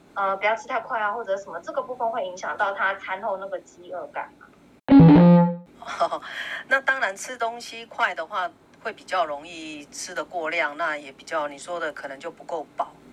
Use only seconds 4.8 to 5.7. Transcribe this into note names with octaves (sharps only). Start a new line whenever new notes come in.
C#4
E3
D4
F3